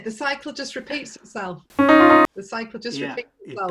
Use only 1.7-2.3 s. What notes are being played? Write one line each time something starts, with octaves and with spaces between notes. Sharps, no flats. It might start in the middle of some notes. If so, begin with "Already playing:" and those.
C#4
D#4
F4
D#4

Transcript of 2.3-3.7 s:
The cycle just yeah, repeats itself.